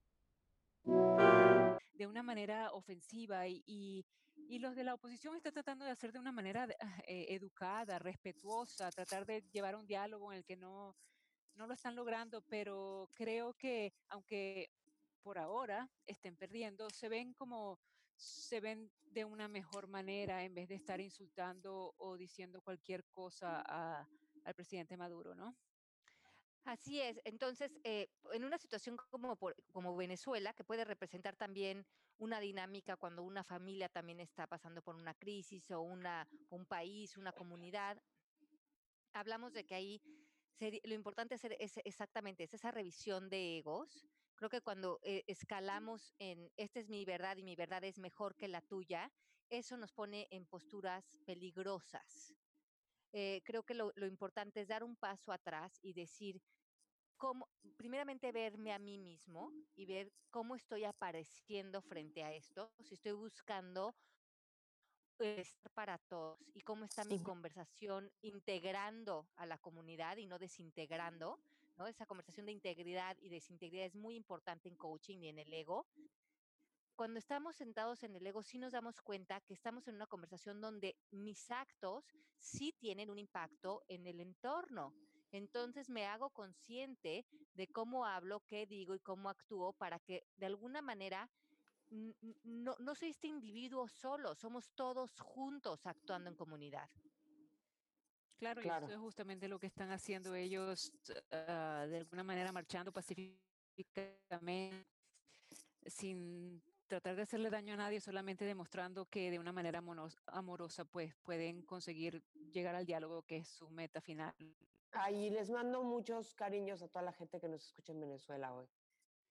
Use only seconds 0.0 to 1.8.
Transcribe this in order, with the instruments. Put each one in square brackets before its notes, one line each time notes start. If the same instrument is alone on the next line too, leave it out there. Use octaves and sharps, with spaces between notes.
[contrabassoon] B2 [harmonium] F#3 E4
[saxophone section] A#2 F4 G4